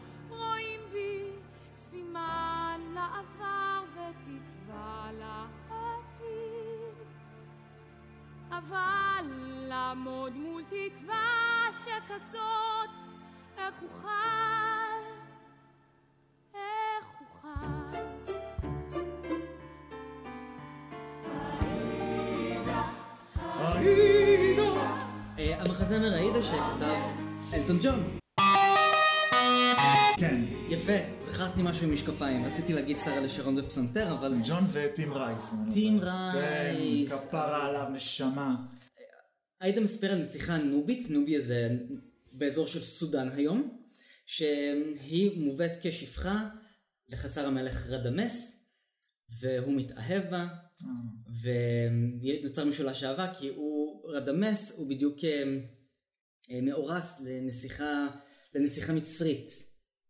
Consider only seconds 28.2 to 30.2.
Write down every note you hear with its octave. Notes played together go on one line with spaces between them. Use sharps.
G3
G4
D#5
D#5
B3
C#3
G#4